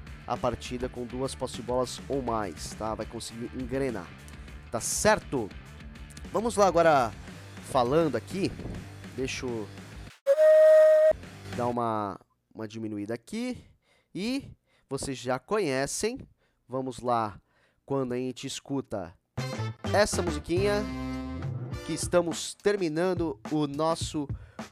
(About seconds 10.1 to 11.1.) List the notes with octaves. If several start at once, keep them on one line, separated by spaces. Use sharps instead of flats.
C#5
D#5